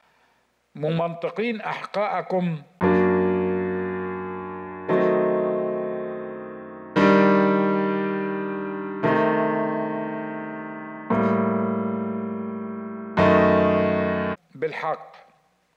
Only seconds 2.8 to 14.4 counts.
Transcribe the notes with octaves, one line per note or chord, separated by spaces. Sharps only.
F#2 F#3 A#3 D4
D#3 F#3 A3 C4 D#4
D#3 G3 D4
C3 D#3 A3
A2 G3 A#3
F#2 D#3 A3 D#4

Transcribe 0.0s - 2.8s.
ممنطقين أحقاءكم